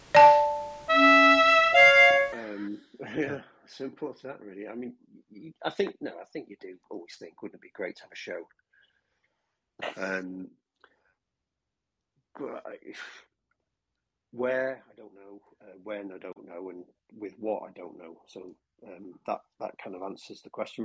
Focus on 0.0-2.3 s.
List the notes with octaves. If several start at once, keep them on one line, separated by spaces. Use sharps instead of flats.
D5 A5
C#4 E5
C#5 F5